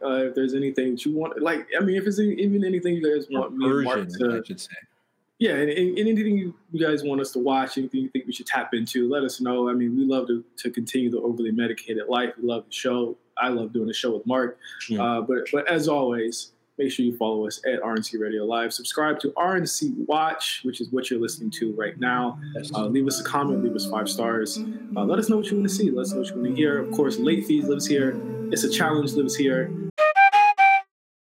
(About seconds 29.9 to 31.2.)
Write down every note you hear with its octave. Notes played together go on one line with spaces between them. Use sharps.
D#5
G5
G#5
G5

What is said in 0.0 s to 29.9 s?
Uh, if there's anything that you want, like, I mean, if it's any- even anything you guys want me and Mark to, I should say. yeah, and, and anything you, you guys want us to watch, anything you think we should tap into, let us know. I mean, we love to, to continue the overly medicated life. We love the show. I love doing the show with Mark. Yeah. Uh, but but as always, make sure you follow us at RNC Radio Live. Subscribe to RNC Watch, which is what you're listening to right now. Uh, leave us a comment, leave us five stars. Uh, let us know what you want to see. Let us know what you want to hear. Of course, Late Fees lives here. It's a challenge lives here.